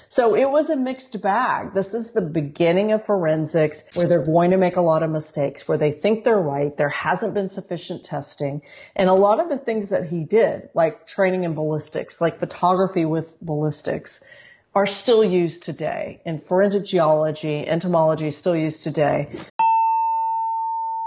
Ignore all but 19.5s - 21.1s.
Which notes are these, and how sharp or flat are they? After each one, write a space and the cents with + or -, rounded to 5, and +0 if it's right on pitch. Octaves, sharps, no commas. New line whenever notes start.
A5 +40